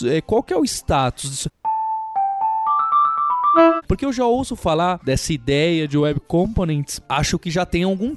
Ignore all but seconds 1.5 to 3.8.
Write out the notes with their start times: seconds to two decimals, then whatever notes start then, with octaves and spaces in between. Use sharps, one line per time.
1.65 A5
2.16 G5
2.41 A5
2.67 D6
2.79 E6
2.92 D6
3.05 E6
3.18 D6
3.30 B5
3.44 D6
3.56 E4 E6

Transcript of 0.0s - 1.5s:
É, qual que é o status disso?